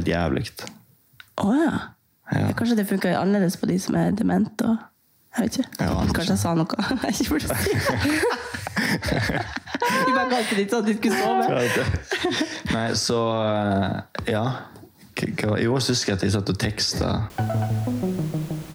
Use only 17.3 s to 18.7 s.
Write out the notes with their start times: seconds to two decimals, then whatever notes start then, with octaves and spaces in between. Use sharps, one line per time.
17.38 A2 F#5
17.50 A2 E5
17.62 F#5
17.70 A2
17.87 B3
18.03 F#3
18.19 D#3
18.34 D#3
18.51 D#3